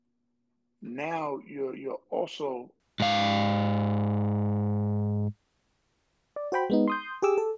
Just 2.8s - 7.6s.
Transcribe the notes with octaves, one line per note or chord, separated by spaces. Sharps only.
G#2 F5
D5
F#4 C5 G5 B5
G#3 B3 D#4
C6 D#6 G6
G4 G#4 D6 E6
A4